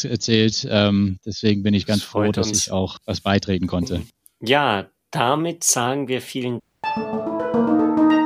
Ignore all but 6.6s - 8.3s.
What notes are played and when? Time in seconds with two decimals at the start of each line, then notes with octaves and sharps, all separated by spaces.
6.84 A5
6.97 A3
7.13 A3
7.27 E4
7.40 B4
7.54 A#3
7.67 D#4
7.79 A4
7.97 D#4
8.10 A#5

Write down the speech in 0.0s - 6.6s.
erzählt. Ähm, deswegen bin ich ganz froh, dass uns. ich auch was beitreten konnte. Ja, damit sagen wir vielen